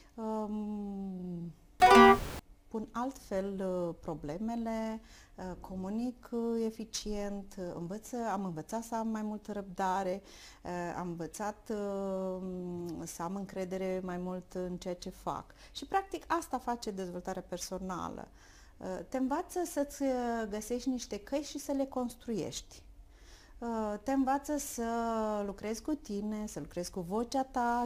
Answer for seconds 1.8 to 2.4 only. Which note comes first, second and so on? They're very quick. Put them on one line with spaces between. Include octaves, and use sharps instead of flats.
F#4 B4 G4 A#3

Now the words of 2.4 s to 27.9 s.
pun altfel uh, problemele, uh, comunic uh, eficient, învăț, am învățat să am mai multă răbdare, am învățat să am încredere mai mult în ceea ce fac. Și practic asta face dezvoltarea personală. Te învață să-ți găsești niște căi și să le construiești. Uh, te învață să lucrezi cu tine, să lucrezi cu vocea ta.